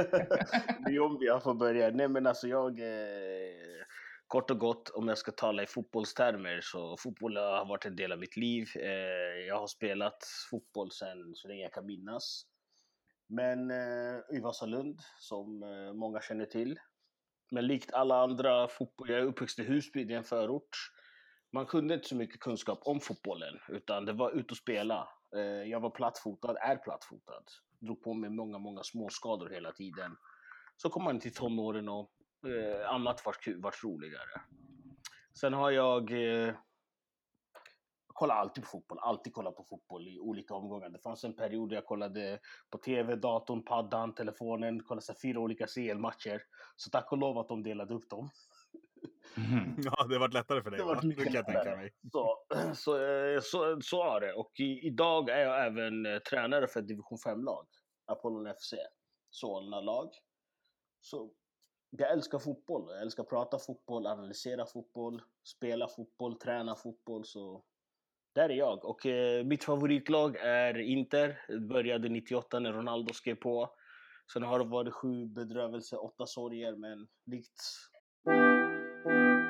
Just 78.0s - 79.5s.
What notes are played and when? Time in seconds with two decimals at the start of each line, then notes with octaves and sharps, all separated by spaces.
78.25 E3 B3 D4 G4
79.05 E3 B3 D4 G4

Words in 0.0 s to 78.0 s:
Lujombia får börja. Nej men alltså jag... Eh, kort och gott, om jag ska tala i fotbollstermer så fotboll har varit en del av mitt liv. Eh, jag har spelat fotboll sedan så länge jag kan minnas. Men eh, i Vasalund, som eh, många känner till. Men likt alla andra fotboll, jag är uppväxt i Husby, det är en förort. Man kunde inte så mycket kunskap om fotbollen, utan det var ut och spela. Eh, jag var plattfotad, är plattfotad. Drog på mig många, många småskador hela tiden. Så kom man till tonåren och eh, annat vart, vart roligare. Sen har jag eh, kollar alltid på fotboll, alltid kollat på fotboll i olika omgångar. Det fanns en period där jag kollade på TV, datorn, paddan, telefonen, kollade så fyra olika CL-matcher. Så tack och lov att de delade upp dem. Mm. Ja, det varit lättare för dig. Det var mycket det lättare. Så, så, så, så är det. Och i, idag är jag även eh, tränare för ett division 5-lag. Apollon FC. Solna-lag. Så jag älskar fotboll. Jag älskar att prata fotboll, analysera fotboll, spela fotboll, träna fotboll. Så där är jag. Och eh, mitt favoritlag är Inter. Det började 98 när Ronaldo skrev på. Sen har det varit sju bedrövelser, åtta sorger, men likt